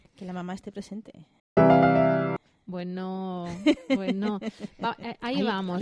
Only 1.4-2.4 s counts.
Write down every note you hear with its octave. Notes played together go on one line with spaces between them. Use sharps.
C3 E3 G3 E5
F5
F5
E5